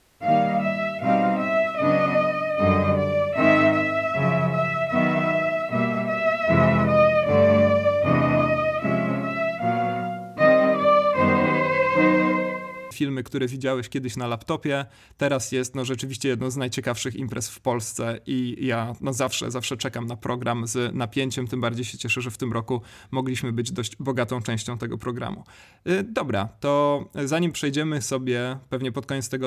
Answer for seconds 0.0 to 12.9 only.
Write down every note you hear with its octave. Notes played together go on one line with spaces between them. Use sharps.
D#3 G3 A#3 D#4 F5
E5
B2 G3 C4 D#4 F5
E5
C#3 F#3 B3 D4 D#5
F#2 D3 G3 D#5
D5
G#2 D#3 G#3 C4 D#4 E5
E5
F#2 C#3 F3
E5
D#3 F#3 B3 E5
B2 G3 A#3 E5
E5
F2 C3 E3 G#3
D#5
G2 D3 F#3 A3 D5
E2 C3 E3 A3 D4 D#5
C3 F3 G#3 C#4 E5
E5
A#2 F#3 B3 F5
D#3 G3 C4 D#5
D5
F#2 D#3 G3 B3 D#4 C5
D#3 F#3 B3 D#4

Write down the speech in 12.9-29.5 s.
filmy, które widziałeś kiedyś na laptopie, teraz jest no, rzeczywiście jedną z najciekawszych imprez w Polsce i ja no, zawsze, zawsze czekam na program z napięciem, tym bardziej się cieszę, że w tym roku mogliśmy być dość bogatą częścią tego programu. Y, dobra, to zanim przejdziemy sobie pewnie pod koniec tego